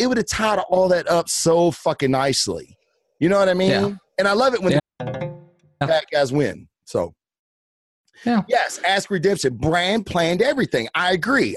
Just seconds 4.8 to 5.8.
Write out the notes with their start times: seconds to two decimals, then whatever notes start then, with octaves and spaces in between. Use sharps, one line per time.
5.00 B2
5.07 G#2
5.14 C3
5.21 F3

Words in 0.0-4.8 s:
It would have tied all that up so fucking nicely. You know what I mean? Yeah. And I love it when Yeah.